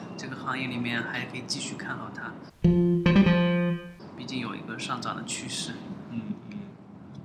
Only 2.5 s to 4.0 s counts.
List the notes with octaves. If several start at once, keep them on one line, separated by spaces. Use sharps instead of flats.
F3
F3
G3
F3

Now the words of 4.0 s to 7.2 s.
毕竟有一个上涨的趋势。嗯嗯，